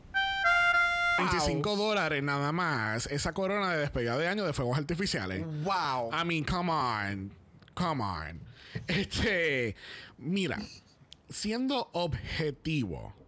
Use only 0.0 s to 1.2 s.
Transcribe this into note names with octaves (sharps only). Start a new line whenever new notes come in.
G5
F5
F5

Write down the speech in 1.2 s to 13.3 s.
35 dólares nada más. Esa corona de despedida de año de fuegos artificiales. Wow. I mean, come on. Come on. Este. Mira. Siendo objetivo.